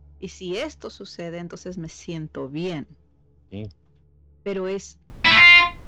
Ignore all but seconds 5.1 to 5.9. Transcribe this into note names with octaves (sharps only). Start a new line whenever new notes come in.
E4
A3
F4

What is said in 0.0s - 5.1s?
Y si esto sucede, entonces me siento bien. Sí. Pero es